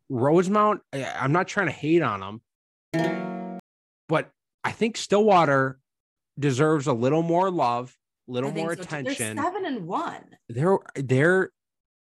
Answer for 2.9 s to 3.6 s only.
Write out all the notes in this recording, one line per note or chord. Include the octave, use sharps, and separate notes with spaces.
E3
A#3
F#3